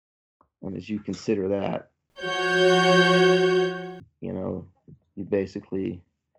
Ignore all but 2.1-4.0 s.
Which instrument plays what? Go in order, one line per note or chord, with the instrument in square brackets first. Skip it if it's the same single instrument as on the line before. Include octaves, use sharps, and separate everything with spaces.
[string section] F3 F#4 C#5 G6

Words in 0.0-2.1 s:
and as you consider that,